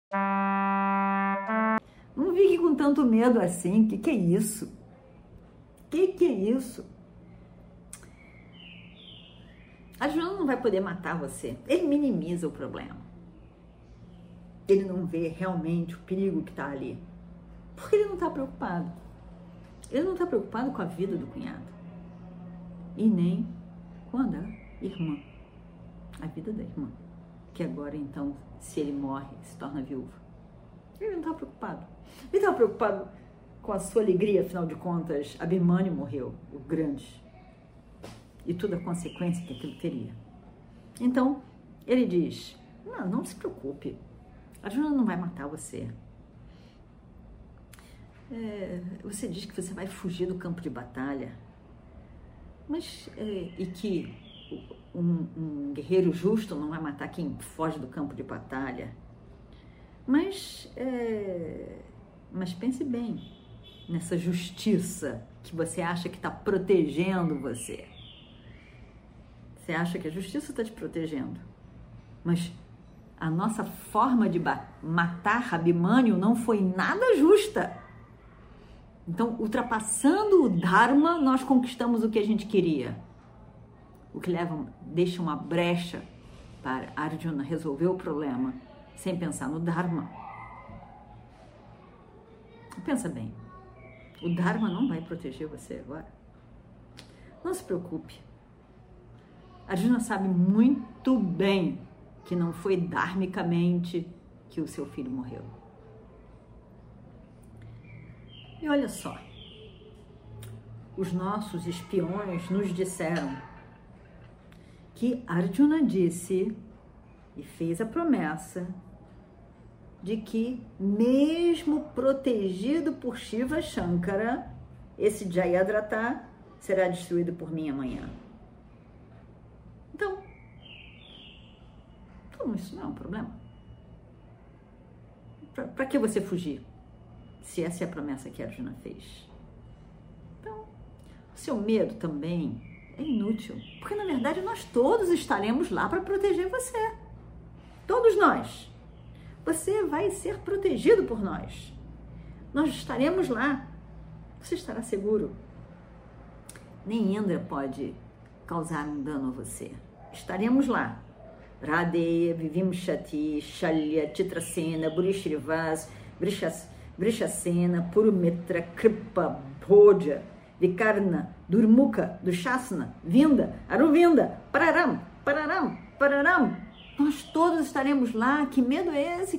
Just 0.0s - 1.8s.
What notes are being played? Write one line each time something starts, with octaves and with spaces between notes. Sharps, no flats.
G3
A3